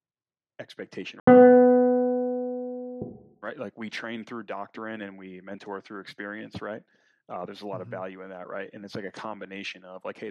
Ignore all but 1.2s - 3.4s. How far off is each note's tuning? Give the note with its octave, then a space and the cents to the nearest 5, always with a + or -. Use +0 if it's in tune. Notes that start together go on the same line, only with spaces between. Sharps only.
B3 +15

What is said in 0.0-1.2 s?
expectation,